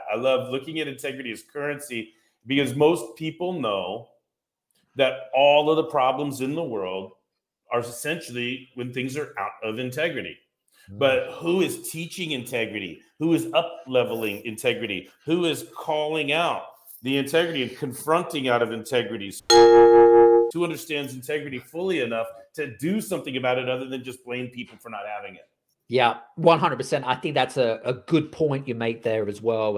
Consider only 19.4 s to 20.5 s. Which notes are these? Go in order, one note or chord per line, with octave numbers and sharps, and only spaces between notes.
F4 A#4 G#5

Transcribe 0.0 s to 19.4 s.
i love looking at integrity as currency because most people know that all of the problems in the world are essentially when things are out of integrity. Mm. But who is teaching integrity? Who is up leveling integrity? Who is calling out the integrity and confronting out of integrities?